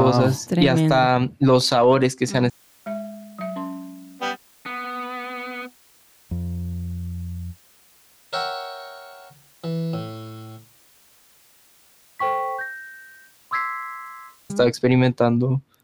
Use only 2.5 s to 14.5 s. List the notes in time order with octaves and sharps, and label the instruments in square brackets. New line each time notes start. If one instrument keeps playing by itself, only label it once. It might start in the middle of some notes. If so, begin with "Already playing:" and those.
[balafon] G#3 E5
F#3 E5
C#4 C6
[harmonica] G3 B3
[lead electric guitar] B3
[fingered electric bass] F2
[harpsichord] A#4 C#5 E5 F#5 G5
E3
A2
[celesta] A4 C5 G5 C#6 B6
G6 A#6
C6 D6 E6 G#6 B6 C7